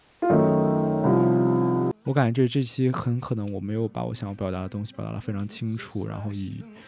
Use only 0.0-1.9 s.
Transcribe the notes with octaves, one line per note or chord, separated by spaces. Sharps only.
F4
F#2 D#3 A3 D#4
C2 C3 F3